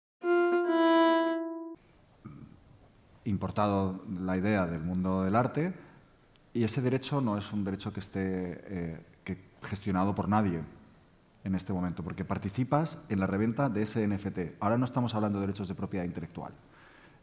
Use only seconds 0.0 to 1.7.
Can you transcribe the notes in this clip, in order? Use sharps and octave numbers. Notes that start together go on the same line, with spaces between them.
F4
E4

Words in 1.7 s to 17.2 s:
importado la idea del mundo del arte, y ese derecho no es un derecho que esté eh, gestionado por nadie en este momento, porque participas en la reventa de ese NFT. Ahora no estamos hablando de derechos de propiedad intelectual,